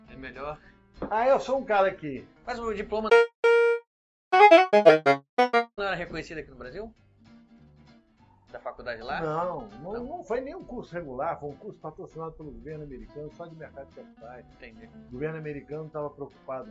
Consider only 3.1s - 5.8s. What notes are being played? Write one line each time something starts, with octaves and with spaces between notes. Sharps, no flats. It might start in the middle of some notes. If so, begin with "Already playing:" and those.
A#4
A#4
F#4
G#4
E4
F#4
G#3
E3
D#3
C#3
B3
A#3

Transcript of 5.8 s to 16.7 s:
não era reconhecido aqui no Brasil? Da faculdade lá? Não, não, não foi nem um curso regular, foi um curso patrocinado pelo governo americano, só de mercado de capitais. Entendi. O governo americano estava preocupado